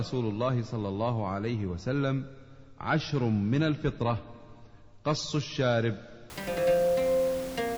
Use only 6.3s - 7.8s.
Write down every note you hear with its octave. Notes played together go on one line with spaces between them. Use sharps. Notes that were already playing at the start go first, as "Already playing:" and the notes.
G3
F3
E3
F3
C4
A#3